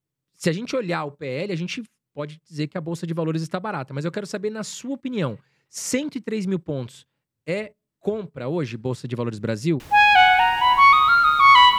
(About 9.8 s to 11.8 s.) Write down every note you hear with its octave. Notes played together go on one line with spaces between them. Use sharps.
G#5
F#5
A#5
B5
C#6
D#6
F6
D#6
C#6
B5